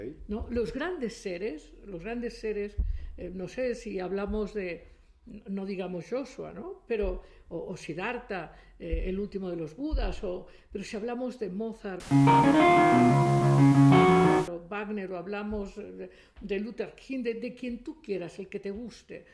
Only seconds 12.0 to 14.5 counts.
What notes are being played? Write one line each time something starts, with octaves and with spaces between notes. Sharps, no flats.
C#3
D#2 A#4
D#3 C#4
D#4
D#2 F4
D#3
B2
C#2
C#2
C#2
C#3
C#3
F2 F#4
F2
D#3